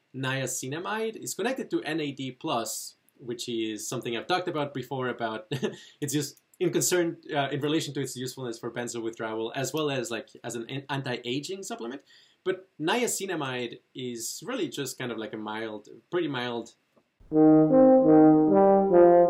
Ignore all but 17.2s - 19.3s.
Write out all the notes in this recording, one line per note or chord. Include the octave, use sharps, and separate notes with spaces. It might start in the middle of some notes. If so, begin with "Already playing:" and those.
D#3
C4
D#3
G3
F3